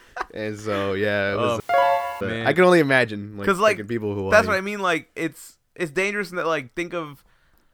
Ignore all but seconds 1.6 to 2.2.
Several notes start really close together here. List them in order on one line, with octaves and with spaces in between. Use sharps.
F5 C#5 B5 A5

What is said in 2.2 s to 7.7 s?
Oh, uh. I can only imagine because like, fucking people who That's like, what I mean. Like it's it's dangerous that like think of